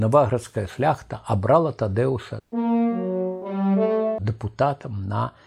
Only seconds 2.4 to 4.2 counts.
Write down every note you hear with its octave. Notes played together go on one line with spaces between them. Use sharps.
A#3
F#3
G3
A3